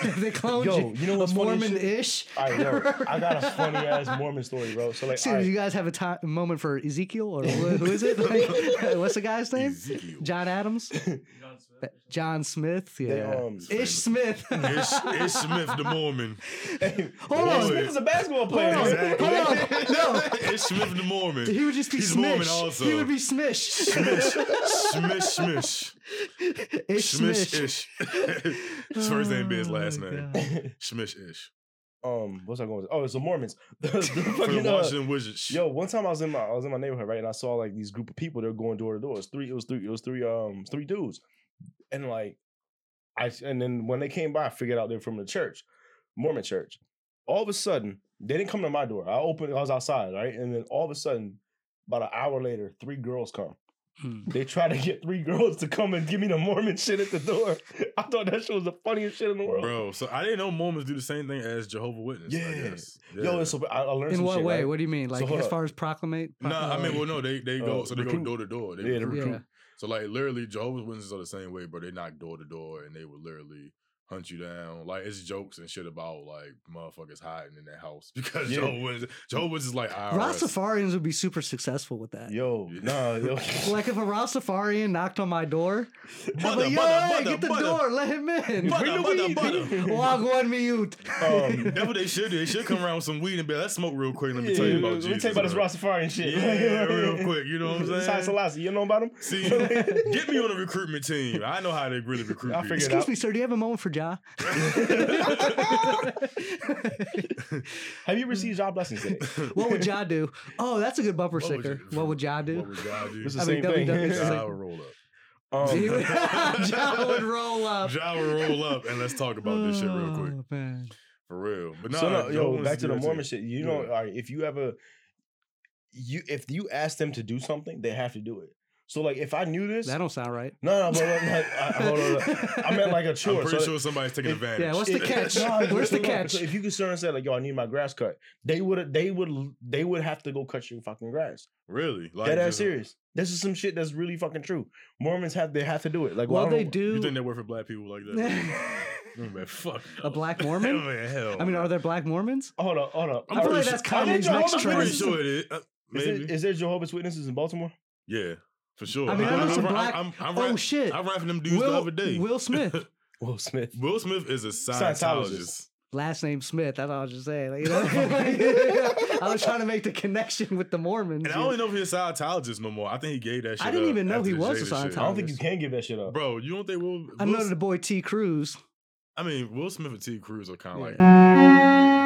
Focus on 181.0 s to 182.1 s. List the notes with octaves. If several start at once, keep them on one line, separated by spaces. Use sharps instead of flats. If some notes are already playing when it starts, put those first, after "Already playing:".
Already playing: F#3
C#4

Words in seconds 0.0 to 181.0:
they cloned Yo, you. you know what's a funny? Mormon-ish. All right, yo, I got a funny ass Mormon story, bro. So like, See, all right, you guys have a time a moment for Ezekiel or who, who is it? Like, what's the guy's name? Ezekiel. John Adams. John Smith. they, Yeah. um, Ish Smith. Ish, Ish Smith, the Mormon. Hold on. Smith is a basketball player. Hold on. Exactly. Hold on. No. Ish Smith, the Mormon. He would just be He's Smish. Mormon also. He would be Smish. Smish, smish, Ish smish, Smish. ish. His first name be his last Oh, name. God. Smish, ish. um, what's I going? To, oh, it's the Mormons. The- the For the fucking, uh, Washington Wizards. Yo, one time I was in my I was in my neighborhood, right, and I saw like these group of people. They were going door to door. It was three. It was three. It was three. Um, three dudes, and like, I and then when they came by, I figured out they're from the church, Mormon church. All of a sudden, they didn't come to my door. I opened. I was outside, right, and then all of a sudden, about an hour later, three girls come. Hmm. They try to get three girls to come and give me the Mormon shit at the door. I thought that shit was the funniest shit in the world. Bro, so I didn't know Mormons do the same thing as Jehovah Witness. I Yeah. guess. Yo, it's so, I, I learned In some what shit, way? right? What do you mean? Like hold as up. far as proclamate? No, I mean, well, no, they they go Uh, so they go door to door. They Yeah, the recruit. Yeah. So like literally, Jehovah's Witnesses are the same way, but they knock door to door and they would literally hunt you down. Like it's jokes and shit about like motherfuckers hiding in their house because Yeah. Jehovah's Witnesses, Jehovah's Witnesses is like IRS. Rastafarians would be super successful with that. Yo, nah, yo. Like if a Rastafarian knocked on my door, I'm Butter, like, yo, butter, hey, butter, get the butter. door, let him in. Butter, Bring the butter, weed. butter. Walk one mute. Um, That's what they should do. They should come around with some weed and be like, let's smoke real quick. Let me Yeah, tell you about let Jesus. me tell you about this bro." Rastafarian shit. Yeah, real quick. You know what I'm saying? Haile Selassie, you know about him? See, get me on a recruitment team. I know how they really recruit I figured Excuse out. me, sir. Do you have a moment for Jah? Have you received job blessings today? what would Jah do? Oh, that's a good bumper What would sticker. you- What would Jah do? What would God do? It's the I mean, same thing. WWE Jah would roll up. He would- um, ja would roll up. Jah would roll up and let's talk about this shit real quick. Oh, man. For real. But no, so no, yo, back to the. Mormon shit. You know, Yeah. all right, if you ever, you if you ask them to do something, they have to do it. So like, if I knew this, That don't sound right. no, no, but like, I, hold on, I meant like a I'm pretty so, sure somebody's taking if- advantage. Yeah, what's the catch? No, Where's the so catch? so if you could and say like, "Yo, I need my grass cut," they would, they would, they would have to go cut your fucking grass. really? Like, That ass serious. This is some shit that's really fucking true. Mormons have they have to do it. Like, well, I they don't- You think they work for black people like that? Man, fuck. A black Mormon? Man, hell. I mean, are there black Mormons? Hold up, hold up. I'm I feel pretty like that's sure- Are next Jehovah's I'm pretty trend. Sure it is. Uh, Is, there, is there Jehovah's Witnesses in Baltimore? yeah, for sure. I mean, I know some I'm- black. I'm, I'm, oh ran- shit! I ran for them dudes Will, the other day. Will Smith, Will Smith. Will Smith is a Scientologist. Scientologist. last name Smith. That's all I was just saying. Like, you know? I was trying to make the connection with the Mormons. And I don't even know if he's a Scientologist no more. I think he gave that shit I didn't up even know he the was a Jada shit. I don't think you can give that shit up. Bro, you don't think Will? I Will know the boy T. Cruise. I mean, Will Smith and T. Cruise are kind of Yeah.